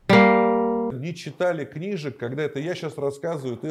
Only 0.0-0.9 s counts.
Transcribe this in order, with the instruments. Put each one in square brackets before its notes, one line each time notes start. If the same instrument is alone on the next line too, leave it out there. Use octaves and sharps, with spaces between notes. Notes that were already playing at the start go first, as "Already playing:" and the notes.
[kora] G3 A#3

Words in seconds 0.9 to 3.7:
не читали книжек, когда это я сейчас рассказываю, ты